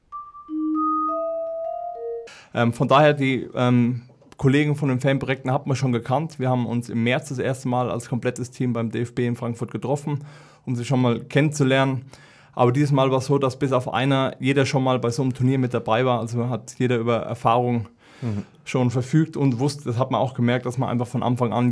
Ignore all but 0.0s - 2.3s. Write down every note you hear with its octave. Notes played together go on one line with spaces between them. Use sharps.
D6
D#4
D#6
E5
E5
F5
A#4